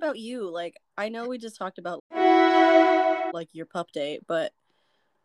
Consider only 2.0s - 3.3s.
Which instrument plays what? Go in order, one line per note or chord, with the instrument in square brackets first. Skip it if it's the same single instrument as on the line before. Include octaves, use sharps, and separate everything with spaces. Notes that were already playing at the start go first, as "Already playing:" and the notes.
[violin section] E4 F#4 E5